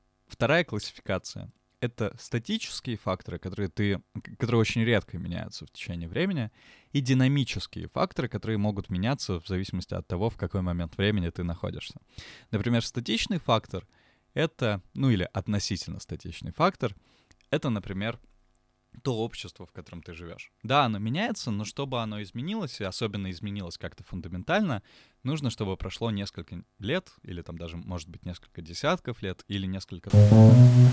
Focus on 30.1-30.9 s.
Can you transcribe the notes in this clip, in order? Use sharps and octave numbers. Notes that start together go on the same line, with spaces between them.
G#2
A2
B2